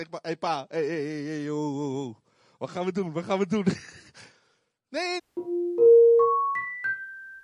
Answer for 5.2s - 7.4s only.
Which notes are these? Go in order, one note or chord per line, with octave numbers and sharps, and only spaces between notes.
F4
A#4
C#6
B6
G6